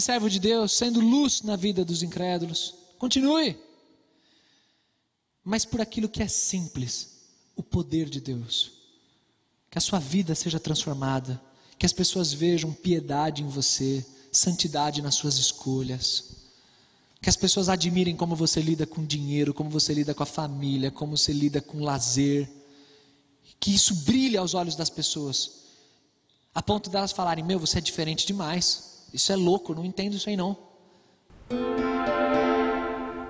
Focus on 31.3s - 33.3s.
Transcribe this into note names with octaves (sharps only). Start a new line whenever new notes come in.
B3 C4 F4 A4
E4
D4
E4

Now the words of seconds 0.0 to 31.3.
servo de Deus, sendo luz na vida dos incrédulos. Continue. Mas por aquilo que é simples, o poder de Deus. Que a sua vida seja transformada, que as pessoas vejam piedade em você, santidade nas suas escolhas. Que as pessoas admirem como você lida com dinheiro, como você lida com a família, como você lida com lazer. Que isso brilhe aos olhos das pessoas, a ponto delas falarem: Meu, você é diferente demais. Isso é louco, não entendo isso aí não.